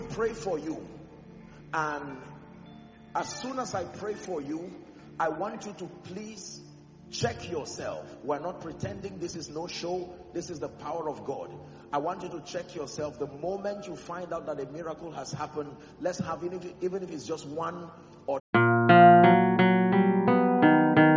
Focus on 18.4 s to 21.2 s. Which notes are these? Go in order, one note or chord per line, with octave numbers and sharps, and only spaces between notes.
A#2
F3
F#3
F#3
G3
B3
D#3
D#3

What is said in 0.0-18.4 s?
pray for you. And as soon as I pray for you, I want you to please check yourself. We're not pretending this is no show. This is the power of God. I want you to check yourself. The moment you find out that a miracle has happened, let's have, even if, it's just one or